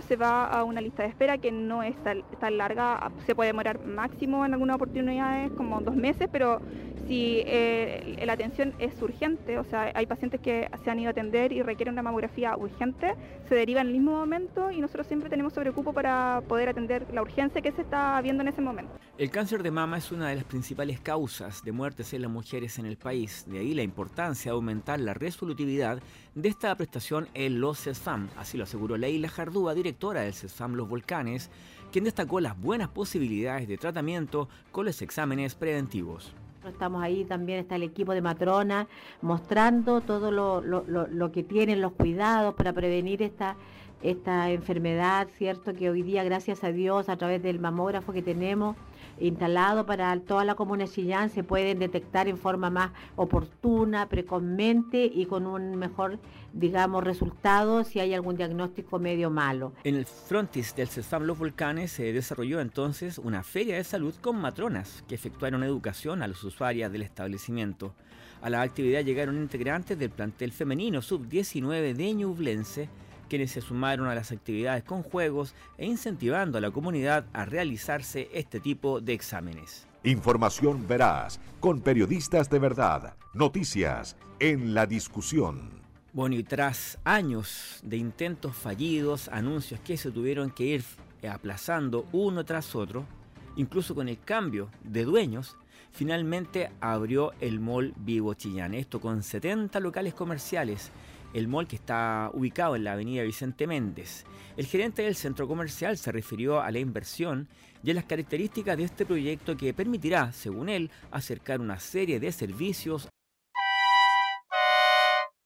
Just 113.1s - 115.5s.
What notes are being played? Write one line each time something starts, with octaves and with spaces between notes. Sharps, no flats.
G5 B5
D5 D#5 F#5 C6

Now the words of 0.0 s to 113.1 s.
se va a una lista de espera que no es tan, larga, se puede demorar máximo en algunas oportunidades como dos meses, pero si eh, la atención es urgente, o sea, hay pacientes que se han ido a atender y requieren una mamografía urgente, se deriva en el mismo momento y nosotros siempre tenemos sobrecupo para poder atender la urgencia que se está viendo en ese momento. El cáncer de mama es una de las principales causas de muertes en las mujeres en el país. De ahí la importancia de aumentar la resolutividad de esta prestación en los CESFAM. Así lo aseguró Leila Jardúa, directora del CESFAM Los Volcanes, quien destacó las buenas posibilidades de tratamiento con los exámenes preventivos. Estamos ahí, también está el equipo de matrona mostrando todo lo, lo que tienen, los cuidados para prevenir esta, esta enfermedad, ¿cierto? Que hoy día, gracias a Dios, a través del mamógrafo que tenemos, instalado para toda la comuna Chillán se pueden detectar en forma más oportuna, precozmente y con un mejor, digamos, resultado si hay algún diagnóstico medio malo. En el frontis del CESFAM Los Volcanes se desarrolló entonces una feria de salud con matronas que efectuaron educación a los usuarios del establecimiento. A la actividad llegaron integrantes del plantel femenino sub-19 de Ñublense, quienes se sumaron a las actividades con juegos e incentivando a la comunidad a realizarse este tipo de exámenes. Información veraz, con periodistas de verdad, noticias en la discusión. Bueno, y tras años de intentos fallidos, anuncios que se tuvieron que ir aplazando uno tras otro, incluso con el cambio de dueños, finalmente abrió el Mall Vivo Chillán. Esto con 70 locales comerciales el mall que está ubicado en la avenida Vicente Méndez. El gerente del centro comercial se refirió a la inversión y a las características de este proyecto que permitirá, según él, acercar una serie de servicios